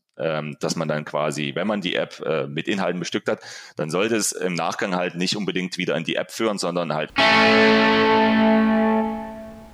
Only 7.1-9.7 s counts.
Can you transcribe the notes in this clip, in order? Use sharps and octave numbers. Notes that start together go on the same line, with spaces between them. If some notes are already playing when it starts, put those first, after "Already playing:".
A3 C#4